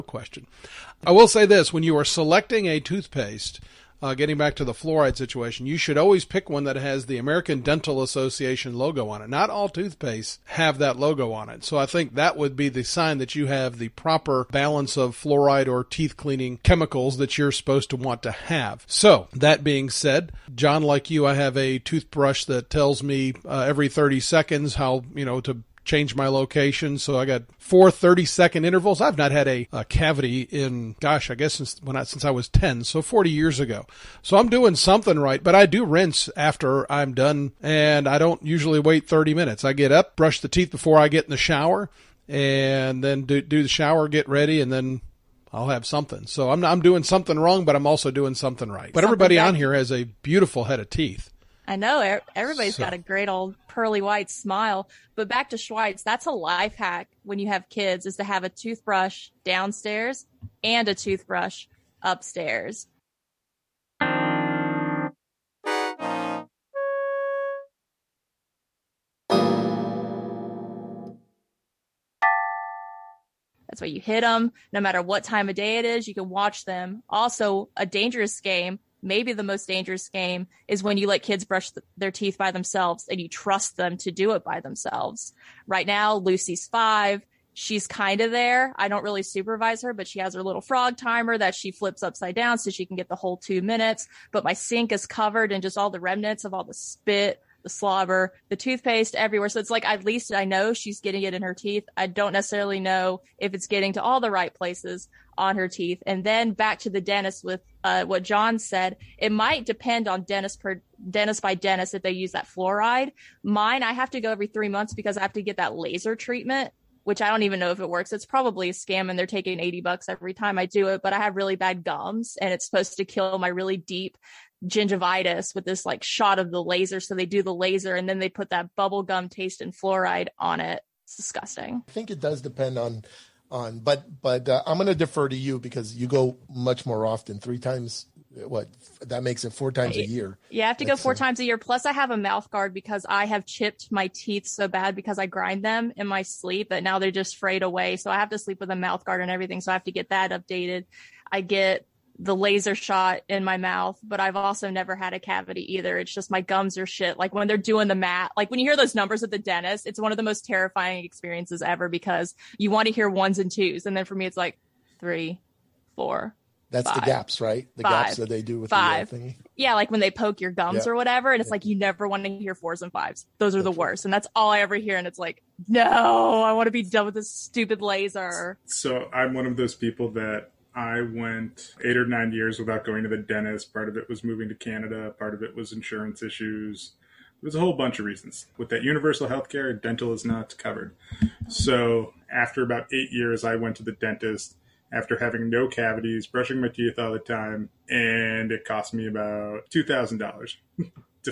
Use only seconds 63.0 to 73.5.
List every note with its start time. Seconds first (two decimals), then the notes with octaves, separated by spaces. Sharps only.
64.01 D#3 F3 C4 D4
65.65 D#4 F#4 G#4 B4 D5 F#5
65.99 A#2 F3 C#4 D#4
66.75 C#5
69.30 A1 G2 A#2 E3 D4 D#6
72.22 F5 G5 A5 D6 A6 B6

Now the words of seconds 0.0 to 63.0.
question. I will say this when you are selecting a toothpaste, uh, getting back to the fluoride situation, you should always pick one that has the American Dental Association logo on it. Not all toothpastes have that logo on it. So I think that would be the sign that you have the proper balance of fluoride or teeth cleaning chemicals that you're supposed to want to have. So that being said, John, like you, I have a toothbrush that tells me uh, every 30 seconds how, you know, to change my location. So I got four 30 second intervals. I've not had a, a cavity in, gosh, I guess since when I, since I was 10. So 40 years ago. So I'm doing something right, but I do rinse after I'm done and I don't usually wait 30 minutes. I get up, brush the teeth before I get in the shower and then do, do the shower, get ready and then I'll have something. So I'm, I'm doing something wrong, but I'm also doing something right. But Something everybody on here has a beautiful head of teeth. I know everybody's So- got a great old pearly white smile, but back to Schweitz, that's a life hack when you have kids is to have a toothbrush downstairs and a toothbrush upstairs.